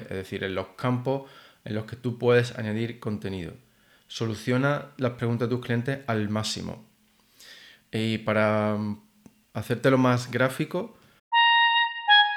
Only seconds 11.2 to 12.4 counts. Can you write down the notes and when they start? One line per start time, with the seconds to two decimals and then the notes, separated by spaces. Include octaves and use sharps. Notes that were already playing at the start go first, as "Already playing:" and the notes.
11.32 A#5
12.08 G#5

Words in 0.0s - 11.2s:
Es decir, en los campos en los que tú puedes añadir contenido. Soluciona las preguntas de tus clientes al máximo. Y para mm, hacértelo más gráfico,